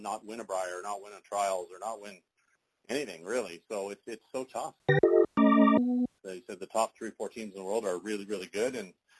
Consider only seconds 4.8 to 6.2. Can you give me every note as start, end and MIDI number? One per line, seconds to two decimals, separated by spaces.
4.89 4.99 50
4.89 4.99 67
4.89 4.99 71
4.89 4.99 79
4.89 4.99 94
5.03 5.24 65
5.03 5.24 67
5.03 5.24 69
5.03 5.24 75
5.37 5.77 57
5.37 5.77 61
5.37 5.77 75
5.37 5.77 82
5.37 5.77 86
5.78 6.05 59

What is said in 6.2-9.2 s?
They said the top three, four teams in the world are really, really good, and